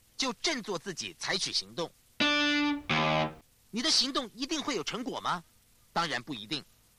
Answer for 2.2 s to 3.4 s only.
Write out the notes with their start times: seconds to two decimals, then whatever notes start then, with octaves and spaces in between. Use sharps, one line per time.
2.21 D4
2.90 D#2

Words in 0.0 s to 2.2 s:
就振作自己采取行动。